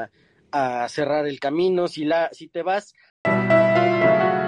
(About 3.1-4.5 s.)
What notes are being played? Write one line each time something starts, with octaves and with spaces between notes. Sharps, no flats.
B2 G3 E4 E5
E4 E5
F4 F5
C#3 F#3 A3 E4 E5
F#4 F#5